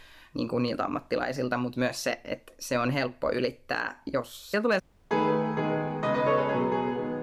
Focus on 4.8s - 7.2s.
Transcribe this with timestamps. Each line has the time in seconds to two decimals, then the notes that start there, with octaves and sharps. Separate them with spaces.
5.11 D#3 A3 G#4 B4
5.57 D#3 G#3 B3 G#4
6.03 C#3 G#3 B3 B4 D#5
6.14 B4 D#5
6.26 A4 C#5
6.38 G#4 B4
6.49 B2 F#3 B3 G#4 B4
6.72 G#4
6.95 D#3 G#3 B3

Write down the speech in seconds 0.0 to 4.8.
niin kuin niiltä ammattilaisilta, mutta myös se, että se on helppo ylittää, jos siellä tulee